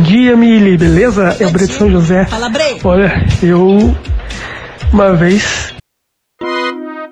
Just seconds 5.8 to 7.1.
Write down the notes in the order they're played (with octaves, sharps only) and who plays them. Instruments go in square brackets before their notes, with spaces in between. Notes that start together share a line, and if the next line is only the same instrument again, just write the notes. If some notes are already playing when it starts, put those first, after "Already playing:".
[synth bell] C4 F4 [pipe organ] B4 D#5 C6
[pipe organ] D#4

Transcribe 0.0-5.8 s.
dia, Mili, beleza? É o Brito São José. fala Brei. Olha, eu uma vez,